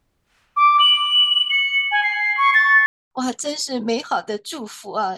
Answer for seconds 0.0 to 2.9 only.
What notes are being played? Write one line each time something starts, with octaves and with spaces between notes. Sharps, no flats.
D6
F#7
C#7
G#5
C7
C#6
A6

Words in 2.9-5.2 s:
哇，真是美好的祝福啊！